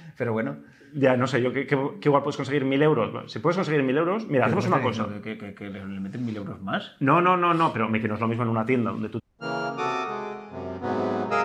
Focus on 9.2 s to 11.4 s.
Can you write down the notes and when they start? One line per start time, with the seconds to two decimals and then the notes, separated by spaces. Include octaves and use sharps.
9.41 C#3 E3 A#3 F6
9.78 C3 F#4 A4 D6 D#6
10.07 G#3
10.50 F#2 C3
10.81 G#2 C3 F#3 B3
11.31 G#4 A#4 D#5 F5 D#6 E6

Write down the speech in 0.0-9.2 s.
Pero bueno. Ya, no sé, yo que, que- que igual puedes conseguir 1000 euros. Bueno, si puedes conseguir 1000 euros, mira, hacemos una cosa. ¿Que, le meten mil euros más? No, no, no, no, pero que no es lo mismo en una tienda donde tú